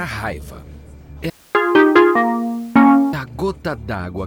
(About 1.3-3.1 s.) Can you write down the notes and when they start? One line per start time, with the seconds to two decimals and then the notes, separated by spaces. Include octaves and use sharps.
1.55 F4 G#4
1.75 D#4 G4
1.95 F4 G#4
2.15 A#3
2.76 A#3 C#4